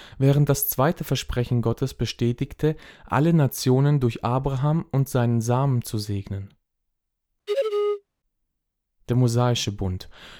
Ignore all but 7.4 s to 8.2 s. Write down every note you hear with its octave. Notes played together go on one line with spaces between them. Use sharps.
G#4
C#5
A4
G#4